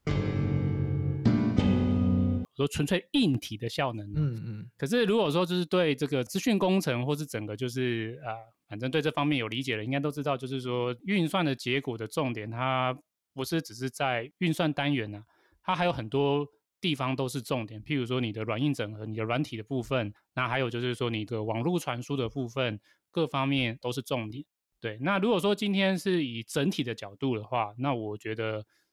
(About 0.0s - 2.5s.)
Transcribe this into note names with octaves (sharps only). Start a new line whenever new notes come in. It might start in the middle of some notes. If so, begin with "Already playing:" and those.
F#1 G#2 D3
A#2 G3 A3 D4
D1 G#1 F#2 B3